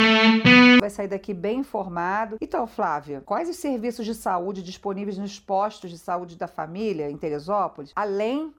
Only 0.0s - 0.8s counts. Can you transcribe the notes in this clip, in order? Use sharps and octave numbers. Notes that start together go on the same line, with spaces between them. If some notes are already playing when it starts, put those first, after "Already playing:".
Already playing: A3
B3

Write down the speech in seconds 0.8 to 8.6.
vai sair daqui bem informado. Então, Flávia, quais os serviços de saúde disponíveis nos postos de saúde da família em Teresópolis, além,